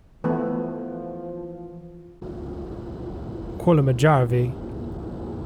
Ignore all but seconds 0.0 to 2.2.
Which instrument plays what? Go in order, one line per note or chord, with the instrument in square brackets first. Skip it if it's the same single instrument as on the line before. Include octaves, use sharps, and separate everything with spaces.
[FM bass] E3 [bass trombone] F3 [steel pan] A3 B3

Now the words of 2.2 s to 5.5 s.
Kolomajarvi,